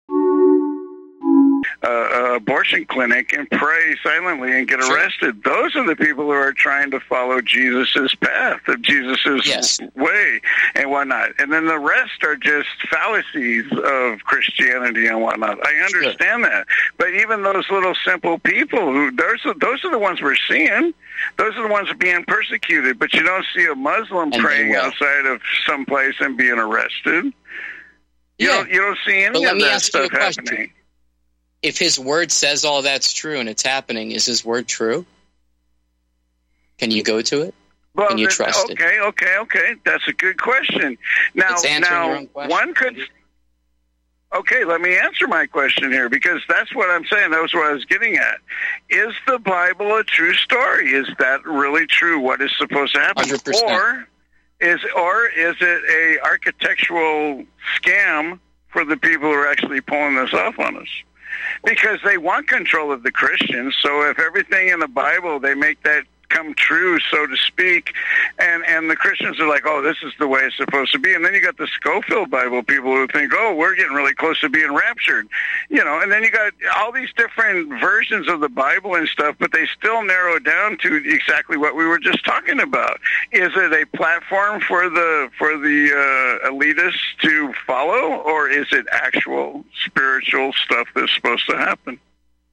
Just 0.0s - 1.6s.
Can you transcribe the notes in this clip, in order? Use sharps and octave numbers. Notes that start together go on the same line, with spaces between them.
D4 F#4
C#4 E4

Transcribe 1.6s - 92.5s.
a, a abortion clinic and pray silently and get Sure. arrested. Those are the people who are trying to follow Jesus's path, of Jesus's Yes. way and whatnot. And then the rest are just of Christianity and whatnot. I understand that. But even those little simple people who those are, those are the ones we're seeing. Those are the ones being persecuted. But you don't see a Muslim And praying outside of some place and being arrested. You Yeah. don't you don't see any But let of me that ask you a stuff question. happening. If his word says all that's true and it's happening, is his word true? Can you go to it? Well, Can you trust it? okay, okay, okay. That's a good question. Now, now question. one could. Okay, let me answer my question here because that's what I'm saying. That was what I was getting at. Is the Bible a true story? Is that really true? What is supposed to happen, 100%. or is or is it a architectural scam for the people who are actually pulling this off on us? Because they want control of the Christians. So if everything in the Bible they make that come true, so to speak, and and the Christians are like, oh, this is the way it's supposed to be, and then you got the Scofield Bible people who think, oh, we're getting really close to being raptured, you know, and then you got all these different versions of the Bible and stuff, but they still narrow down to exactly what we were just talking about. Is it a platform for the for the uh, elitists to follow, or is it actual spiritual stuff that's supposed to happen?